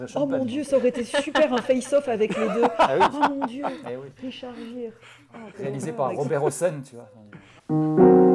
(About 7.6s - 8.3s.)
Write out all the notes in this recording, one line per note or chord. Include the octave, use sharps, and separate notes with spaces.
D#3
F#3 C4 F#4 A#4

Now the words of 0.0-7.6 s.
et Sean Oh Penn. mon dieu, ça aurait été super un face-off avec les deux. Ah oui. Oh mon dieu, Eh oui. Richard Gere. Oh, quelle Réalisé horreur, par avec- Robert Hossein, tu vois.